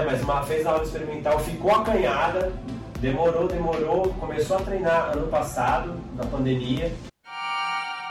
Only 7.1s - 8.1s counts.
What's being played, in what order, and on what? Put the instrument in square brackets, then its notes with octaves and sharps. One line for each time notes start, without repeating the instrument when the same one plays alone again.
[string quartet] F#5 G5 A#5 D6 F6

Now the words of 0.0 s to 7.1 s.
Mas uma, fez aula experimental, ficou acanhada, demorou, demorou, começou a treinar ano passado, na pandemia,